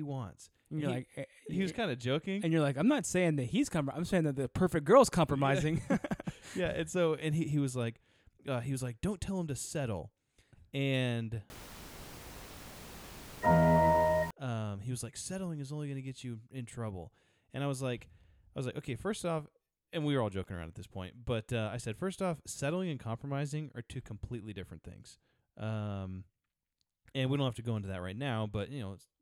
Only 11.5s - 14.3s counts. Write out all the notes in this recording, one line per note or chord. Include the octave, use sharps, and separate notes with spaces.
E2 E3 B4 D#5 F5 A#5